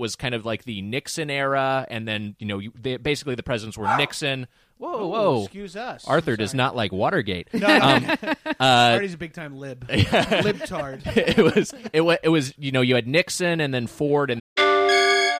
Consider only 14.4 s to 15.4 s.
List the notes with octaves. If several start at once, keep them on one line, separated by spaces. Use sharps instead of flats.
D4 G4 F5
G#6 C#7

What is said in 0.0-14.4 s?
was kind of like the Nixon era, and then you know you, they, basically the presidents were Nixon. Whoa, whoa! excuse us. Arthur does not like Watergate. No, no. Artie's a big time lib. Libtard. it was it was it was you know you had Nixon and then Ford and